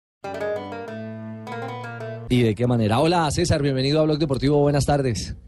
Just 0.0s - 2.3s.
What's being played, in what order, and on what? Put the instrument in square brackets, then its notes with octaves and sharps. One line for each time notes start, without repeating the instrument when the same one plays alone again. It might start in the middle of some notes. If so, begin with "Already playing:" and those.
[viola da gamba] F#2 [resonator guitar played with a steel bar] G3
[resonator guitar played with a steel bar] A3
G#3
[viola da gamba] G2 [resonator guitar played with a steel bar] B3
[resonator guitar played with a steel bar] A#3
[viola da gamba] A2 [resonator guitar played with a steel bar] A3
[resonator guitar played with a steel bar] B3
[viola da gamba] A#2 [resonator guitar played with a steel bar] A#3
[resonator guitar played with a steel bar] C4
B3
A#3
A3